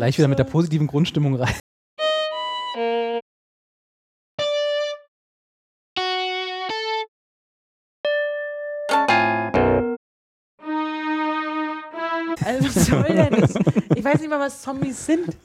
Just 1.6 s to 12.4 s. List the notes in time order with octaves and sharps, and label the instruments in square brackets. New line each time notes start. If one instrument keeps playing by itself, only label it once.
[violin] D#5
B5
A#3
[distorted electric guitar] D5
[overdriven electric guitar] F#4
A4
[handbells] D5
[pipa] G#3 C#4 A5
[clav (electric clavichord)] A2 F4 [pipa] C4 [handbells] G#5 G#6
[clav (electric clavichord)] B1 F#2 [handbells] B3 A#4
[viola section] D#4
E4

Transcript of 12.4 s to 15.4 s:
Also was soll denn das? Ich weiß nicht mal, was Zombies sind.